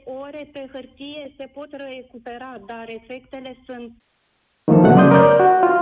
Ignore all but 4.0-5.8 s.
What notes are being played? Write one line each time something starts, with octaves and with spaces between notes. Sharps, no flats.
D#3 F3 A3 A#3 A4
D2 B2 F#3 A3 F#5
F#2 C#3 D5 C6 D#6 G6
A#4 C#5 D5 G6
F#4
F4